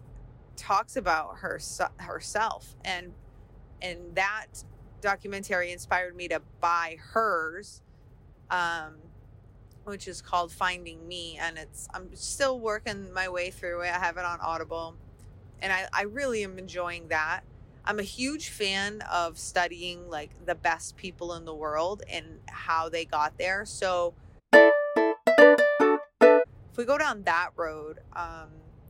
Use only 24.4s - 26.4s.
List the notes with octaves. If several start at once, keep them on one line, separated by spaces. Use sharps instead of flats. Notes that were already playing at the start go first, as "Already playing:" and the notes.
E4 A4 D5
E4 A4
E5
D4 B4 D5
D5
D4 F#4 A4
D4 A4 B4 E5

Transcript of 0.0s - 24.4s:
talks about her herself and and that documentary inspired me to buy hers um, which is called Finding Me and it's I'm still working my way through it. I have it on Audible and I, I really am enjoying that. I'm a huge fan of studying like the best people in the world and how they got there. So